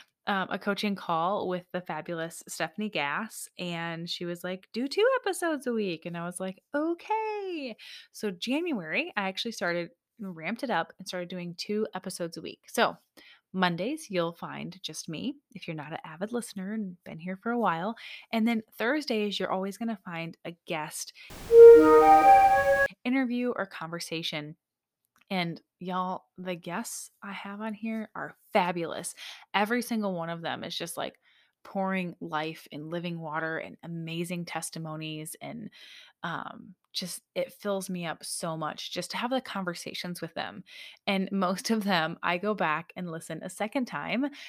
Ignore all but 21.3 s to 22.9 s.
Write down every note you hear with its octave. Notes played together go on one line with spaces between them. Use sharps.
A#4
D#4
G5
C#5
C#5